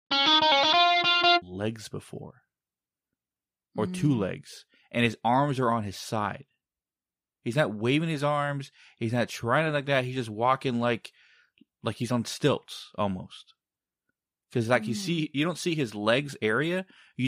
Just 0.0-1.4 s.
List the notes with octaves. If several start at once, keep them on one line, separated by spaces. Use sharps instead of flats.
C#4
D#4
D#4
C#4
D#4
F4
F4
F4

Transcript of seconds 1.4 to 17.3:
legs before or two Mm. legs, and his arms are on his side. He's not waving his arms. He's not trying to like that. He's just walking like, like he's on stilts almost. Cause like you Mm. see, you don't see his legs area. You